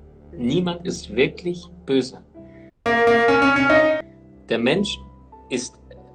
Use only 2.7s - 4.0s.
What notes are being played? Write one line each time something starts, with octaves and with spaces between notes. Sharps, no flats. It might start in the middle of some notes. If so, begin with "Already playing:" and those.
A#3
A#3
C#4
C#4
C#4
D#4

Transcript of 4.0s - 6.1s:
Der Mensch ist